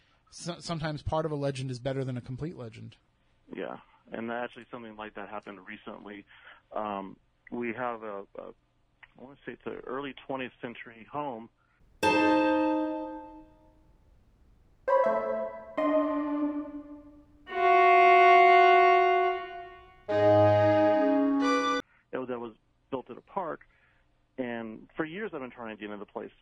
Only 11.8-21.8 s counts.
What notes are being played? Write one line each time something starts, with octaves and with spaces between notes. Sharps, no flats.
D#4 C5 A5
C5 C#5 B5
A3 E5
D4 D#5 C6
F4 F#4
G#2 G#3 D#4 G#4
C#4
B4 D6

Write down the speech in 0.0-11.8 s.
so, sometimes part of a legend is better than a complete legend Yeah, and actually something like that happened recently. Um, we have a, a I want to say it's an early 20th century home